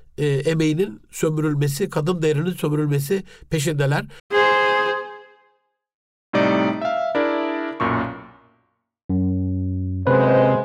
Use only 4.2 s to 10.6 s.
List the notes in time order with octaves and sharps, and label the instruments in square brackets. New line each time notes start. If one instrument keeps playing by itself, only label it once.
[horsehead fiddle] G#4 C5
[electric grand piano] A2 C3 G3 D#4 D5
E5 F5
D4 E4 G#4 A#4 D5
B1 F#2 A#2 C#6
[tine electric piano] F#2
[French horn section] F#2 G#3 C5 [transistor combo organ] C3 [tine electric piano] B4